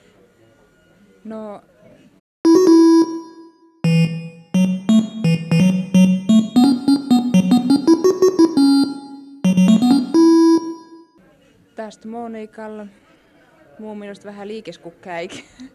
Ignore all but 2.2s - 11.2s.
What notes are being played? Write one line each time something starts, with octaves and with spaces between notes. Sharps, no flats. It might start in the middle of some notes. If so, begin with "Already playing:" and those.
E4
F#4
E4
E3
F#3
A3
E3
E3
F#3
F#3
A3
B3
C#4
C#4
B3
F#3
B3
C#4
E4
F#4
F#4
E4
C#4
F#3
F#3
A3
B3
C#4
E4